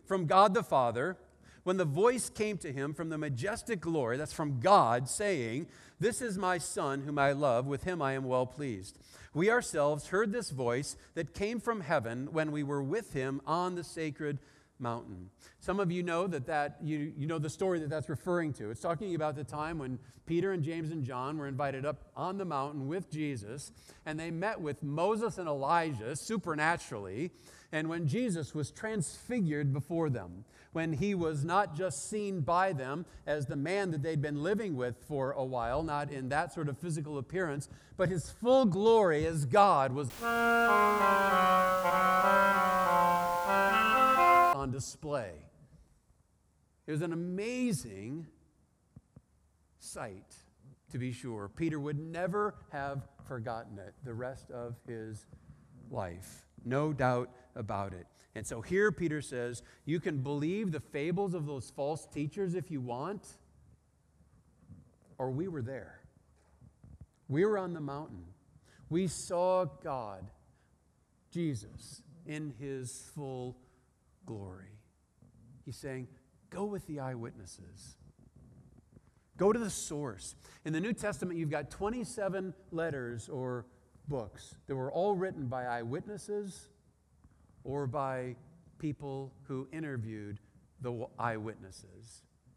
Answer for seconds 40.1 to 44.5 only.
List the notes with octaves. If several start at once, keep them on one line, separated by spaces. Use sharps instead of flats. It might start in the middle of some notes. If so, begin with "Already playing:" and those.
A#3
G#3
G3
F#3
F3
F#3
G3
F#3
F3
G3
A3
C4
F4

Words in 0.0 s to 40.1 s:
from God the Father when the voice came to him from the majestic glory, that's from God, saying, This is my Son whom I love, with him I am well pleased. We ourselves heard this voice that came from heaven when we were with him on the sacred mountain. Some of you know that, that you, you know the story that that's referring to. It's talking about the time when Peter and James and John were invited up on the mountain with Jesus, and they met with Moses and Elijah supernaturally, and when Jesus was transfigured before them, when he was not just seen by them as the man that they'd been living with for a while, not in that sort of physical appearance, but his full glory as God was